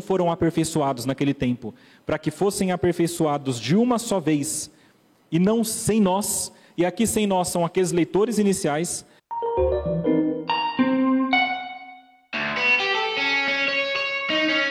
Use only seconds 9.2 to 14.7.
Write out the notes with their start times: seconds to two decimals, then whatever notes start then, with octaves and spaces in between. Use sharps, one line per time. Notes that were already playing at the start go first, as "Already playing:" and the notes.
9.31 A#5
9.42 A#4 A#5
9.57 D2 F#4 C5
9.72 D5
9.86 E3
10.04 C4 D#4 A#4 B4
10.50 A#5
10.79 C4
11.33 F#5
12.34 D2
12.57 B3
12.80 G4
12.95 A4
13.18 C#4
13.48 C#4
13.68 C#5
13.96 C#5
14.30 D#4
14.49 C#4